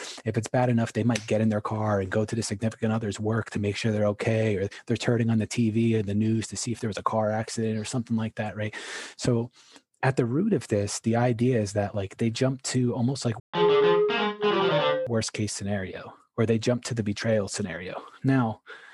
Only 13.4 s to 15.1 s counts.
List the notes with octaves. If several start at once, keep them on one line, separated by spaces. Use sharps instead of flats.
F3 G#4
D3
F3
A#3
G#3
G#4
G#3
F4
G3
G4
F3
D#3 D5
D3 C5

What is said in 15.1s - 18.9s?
worst case scenario or they jump to the betrayal scenario. Now,